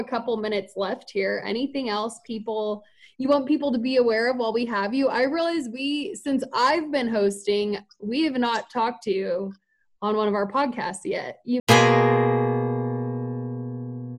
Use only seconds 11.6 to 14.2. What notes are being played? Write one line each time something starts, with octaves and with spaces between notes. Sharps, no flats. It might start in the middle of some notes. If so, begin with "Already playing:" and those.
B2 A#3 G#4 G#5 C6